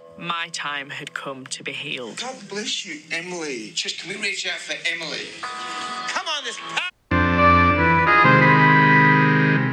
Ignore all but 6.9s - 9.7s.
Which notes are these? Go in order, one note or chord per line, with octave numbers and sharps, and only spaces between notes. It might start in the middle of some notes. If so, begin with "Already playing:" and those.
F2 D4 C5
D5
E3 B4
F4 G#4 D#5
C3 D#3 G#3 C5
B5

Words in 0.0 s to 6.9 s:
my time had come to be healed. God bless you, Emily. Just can we reach out for Emily? Come on, this